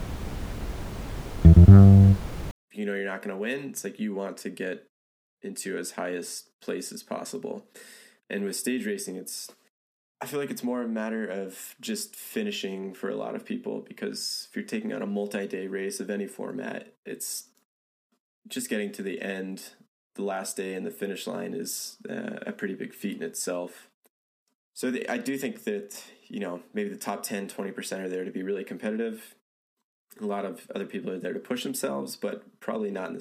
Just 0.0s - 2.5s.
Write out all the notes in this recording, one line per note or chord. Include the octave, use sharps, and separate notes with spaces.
E2
F2
G2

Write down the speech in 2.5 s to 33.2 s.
you know you're not going to win, it's like you want to get into as highest place as possible. And with stage racing, it's I feel like it's more a matter of just finishing for a lot of people because if you're taking on a multi day race of any format, it's just getting to the end, the last day, and the finish line is uh, a pretty big feat in itself. So the, I do think that, you know, maybe the top 10, 20% are there to be really competitive. A lot of other people are there to push themselves, but probably not in the